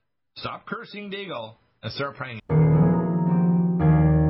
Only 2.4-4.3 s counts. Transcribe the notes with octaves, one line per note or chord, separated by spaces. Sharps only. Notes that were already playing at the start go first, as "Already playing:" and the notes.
D#1 A#3 B4 C7 C#7
F3 F#3 G#3 B3 E4 G#4
A#5
C4 F#4 G4
D#2 D5 F5 G5 G#6 C7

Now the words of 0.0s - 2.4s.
stop cursing Deagle and start praying.